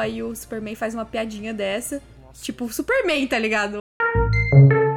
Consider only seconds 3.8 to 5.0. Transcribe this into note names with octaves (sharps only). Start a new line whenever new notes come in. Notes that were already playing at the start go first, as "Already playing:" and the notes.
A#4
A1
C7
C#3
A4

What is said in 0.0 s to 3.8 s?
aí o Superman faz uma piadinha dessa. Nossa. Tipo, o Superman, tá ligado?